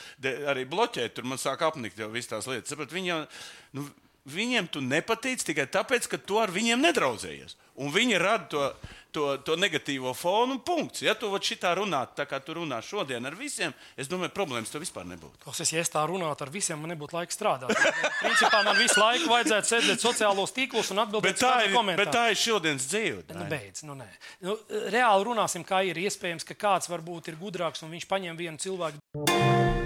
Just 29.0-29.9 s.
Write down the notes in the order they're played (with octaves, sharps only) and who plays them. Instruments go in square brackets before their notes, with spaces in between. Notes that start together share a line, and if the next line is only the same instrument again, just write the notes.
[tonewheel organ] D3
[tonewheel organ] G3 A#4 [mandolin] F4
[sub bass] C3
D1